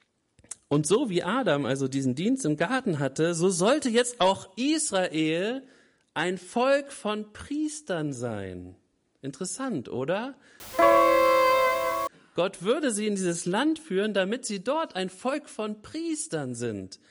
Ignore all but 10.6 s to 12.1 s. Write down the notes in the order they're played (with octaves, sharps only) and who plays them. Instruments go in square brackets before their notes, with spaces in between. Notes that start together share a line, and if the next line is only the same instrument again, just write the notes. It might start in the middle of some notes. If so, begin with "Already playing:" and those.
[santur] E4 C#5 [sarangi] C5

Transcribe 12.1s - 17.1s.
Gott würde sie in dieses Land führen, damit sie dort ein Volk von Priestern sind.